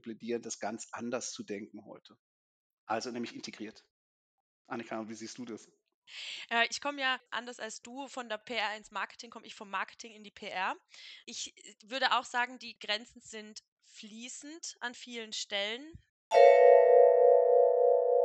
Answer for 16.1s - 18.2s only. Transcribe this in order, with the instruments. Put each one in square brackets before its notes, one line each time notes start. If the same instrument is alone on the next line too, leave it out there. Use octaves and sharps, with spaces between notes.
[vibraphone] A#4 B4 C#5 E5 F5 A5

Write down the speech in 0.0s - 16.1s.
plädieren, das ganz anders zu denken heute. Also nämlich integriert. Annika, wie siehst du das? Äh, ich komme ja anders als du von der PR ins Marketing, komme ich vom Marketing in die PR. Ich äh, würde auch sagen, die Grenzen sind fließend an vielen Stellen